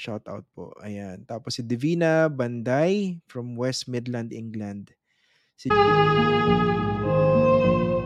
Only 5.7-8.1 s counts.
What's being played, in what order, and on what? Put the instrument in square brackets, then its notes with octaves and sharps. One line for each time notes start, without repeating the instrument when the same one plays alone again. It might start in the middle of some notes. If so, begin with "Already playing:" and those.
Already playing: [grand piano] A#1 G#2 [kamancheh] G#4
[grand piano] D#3
A#3
A#1
G#2
[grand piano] D#3 [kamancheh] C5
[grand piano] A#3
A#1